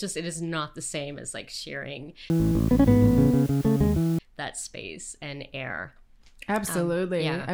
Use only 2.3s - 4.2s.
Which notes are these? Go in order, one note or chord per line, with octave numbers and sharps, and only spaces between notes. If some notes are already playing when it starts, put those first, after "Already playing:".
Already playing: E3
A1
A1
A1 B3
C#4
G#2 B3
A1
C#3
C#3
C#3
C#3 A3
D#2 G#3
E3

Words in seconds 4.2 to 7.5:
that space and air. absolutely um, yeah. i